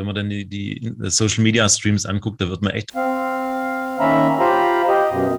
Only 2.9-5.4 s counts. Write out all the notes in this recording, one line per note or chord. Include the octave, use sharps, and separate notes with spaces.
C4 F5
D#3 A#3 C#4 E5 A#5 B5
F4 G4 C5 F5 A#5 B5
G4 D#5
F#2 B2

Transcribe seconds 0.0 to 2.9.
wenn man dann die, die Social Media Streams anguckt, da wird man echt